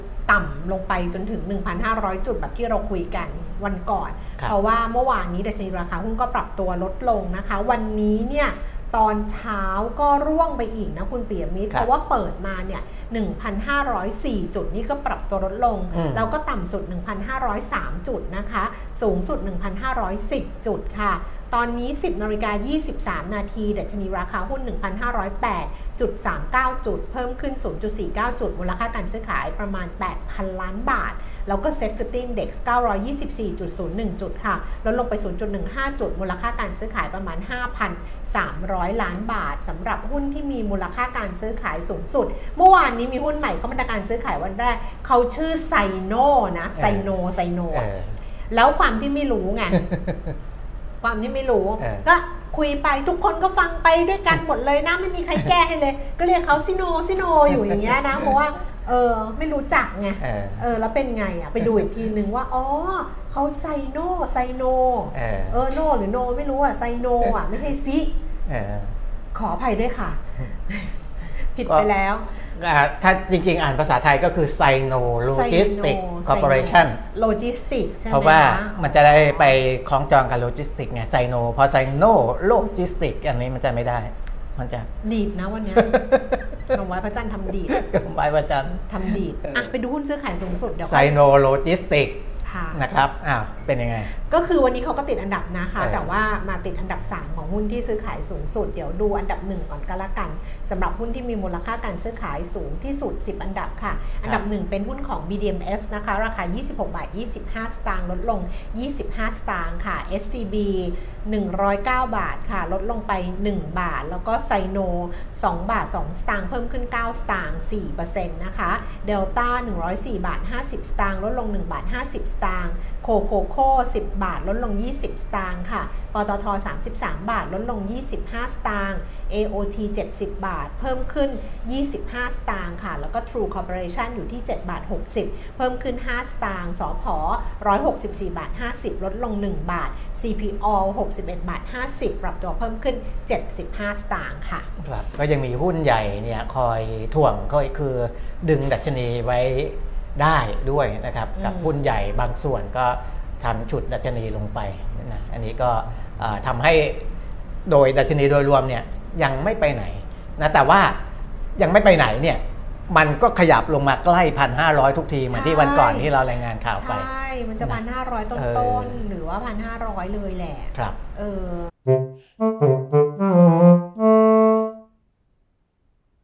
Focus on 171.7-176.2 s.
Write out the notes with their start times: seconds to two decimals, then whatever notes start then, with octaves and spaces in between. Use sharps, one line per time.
171.87 C3
172.41 A3
172.61 D3
172.67 C3
172.93 D3
173.19 G3
173.33 F3
173.47 E3
173.60 F3
173.99 A3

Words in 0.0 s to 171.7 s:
ต่ำลงไปจนถึง 1,500 จุดแบบที่เราคุยกัน วันก่อนครับ เพราะว่าเมื่อวานนี้ดัชนีราคาหุ้นก็ปรับตัวลดลงนะคะ วันนี้เนี่ยตอนเช้าก็ร่วงไปอีกนะคุณเปียมิตรครับเพราะว่าเปิดมาเนี่ย 1,504 จุดนี่ก็ปรับตัวลดลงอืมแล้วก็ต่ำสุด 1,503 จุดนะคะ สูงสุด 1,510 จุดค่ะ ตอนนี้ 10นาฬิกา 23 นาทีดัชนีราคาหุ้น 1,508.39 จุด เพิ่มขึ้น 0.49 จุด มูลค่าการซื้อขายประมาณ 8,000 ล้านบาท แล้วก็ Set 50 Index 924.01 จุดค่ะ ลดลงไป 0.15 จุด มูลค่าการซื้อขายประมาณ 5,300 ล้านบาทสำหรับหุ้นที่มีมูลค่าการซื้อขายสูงสุด เมื่อวานนี้มีหุ้นใหม่เข้ามาในการซื้อขายวันแรก เขาชื่อไซ โนนะไซโนไซโนเออแล้วความที่ไม่รู้ไงความที่ไม่รู้เออก็คุยไปทุกคนก็ฟังไปด้วยกันหมดเลยนะไม่มีใครแก้ให้เลย ก็เรียกเขาซิโนซิโนอยู่อย่างเงี้ยนะเพราะว่าเออไม่รู้จักไงเออเออแล้วเป็นไงอะไปดูอีกทีนึงว่าอ๋อเขาไซโนไซโนเออเออโนหรือโนไม่รู้อะไซโนอะไม่ใช่ซิเออขออภัยด้วยค่ะผิดไปแล้ว อ่าถ้าจริงๆ อ่านภาษาไทยก็คือ Sino Logistic Corporation โลจิสติกใช่ไหมเพราะว่าคมันจะได้ไปคล้องจองกับโลจิสติกไงไซโนพอไซโนโลจิสติกอันนี้มันจะไม่ได้มันจะดีดนะวันเนี้ยหนมไว้พระจันทร์ทำดีดกำไรประจันทำดีดอะไปดูหุ้นซื้อขายสูงสุดเดี๋ยวไซโนโลจิสติกค่ะนะครับอ้าวเป็นยังไง ก็คือวันนี้เขาก็ติดอันดับนะคะเออแต่ว่ามาติดอันดับ 3 ของหุ้นที่ซื้อขายสูงสุด เดี๋ยวดูอันดับ 1 ก่อนก็แล้วกัน สำหรับหุ้นที่มีมูลค่าการซื้อขายสูงที่สุด 10 อันดับค่ะ อันดับ 1 เป็นหุ้นของ BDMS นะคะ ราคา 26 บาท 25 สตางค์ลดลง 25 สตางค์ค่ะ SCB 109 บาทค่ะ ลดลงไป 1 บาท แล้วก็ไซโน 2 บาท 2 สตางค์เพิ่มขึ้น 9 สตางค์ 4%นะคะ เดลต้า 104 บาท 50 สตางค์ลดลง 1 บาท 50 สตางค์ โคโคโค่10 บาท ลดลง 20 สตางค์ค่ะ ปตท 33 บาท ลดลง 25 สตางค์ AOT 70 บาท เพิ่มขึ้น 25 สตางค์ค่ะ แล้วก็ True Corporation อยู่ที่ 7 บาท 60 เพิ่มขึ้น 5 สตางค์สอพ 164 บาท 50 ลดลง 1 บาท CPO 61 บาท 50 ปรับตัวเพิ่มขึ้น 75 สตางค์ค่ะ ครับ ก็ยังมีหุ้นใหญ่เนี่ยคอย ถ่วงก็คือดึงดัชนีไว้ได้ด้วยนะครับอืมกับหุ้นใหญ่บางส่วนก็ทำฉุดดัชนีลงไปนะอันนี้ก็เอ่อทำให้โดยดัชนีโดยรวมเนี่ยยังไม่ไปไหนนะแต่ว่ายังไม่ไปไหนเนี่ยมันก็ขยับลงมาใกล้พันห้าร้อยทุกที เหมือนที่วันก่อนที่เรารายงานข่าวไป ใช่ มันจะพันห้าร้อยต้เอนต้นอหรือว่าพันห้าร้อยเลยแหละ ครับ เออ